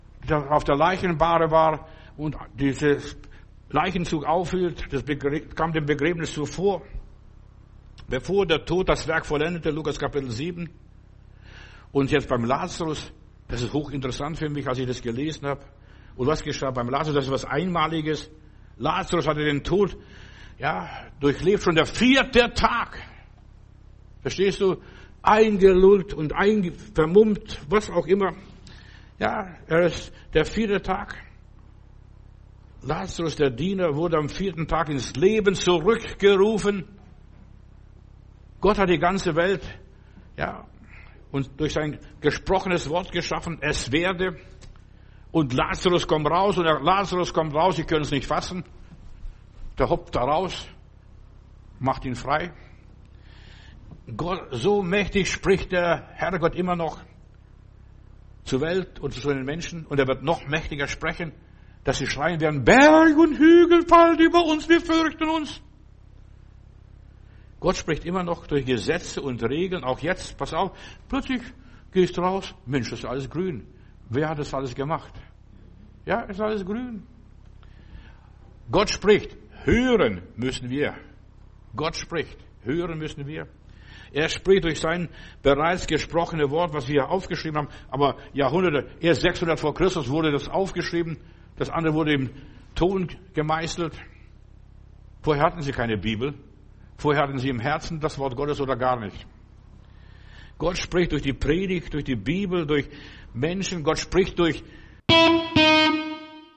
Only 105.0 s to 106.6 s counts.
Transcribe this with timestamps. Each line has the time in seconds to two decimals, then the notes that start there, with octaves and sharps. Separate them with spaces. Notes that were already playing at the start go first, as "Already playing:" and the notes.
105.10 E4
105.57 D#4